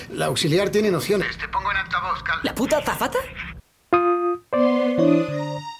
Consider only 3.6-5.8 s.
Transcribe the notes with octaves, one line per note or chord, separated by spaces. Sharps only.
F4 D#6
B3 C5 D5 C6
E3 D4 E4 C#5 D#6
D3 A#5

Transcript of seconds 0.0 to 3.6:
La auxiliar tiene nociones. Te pongo en altavoz, Cal. ¿La puta zafata?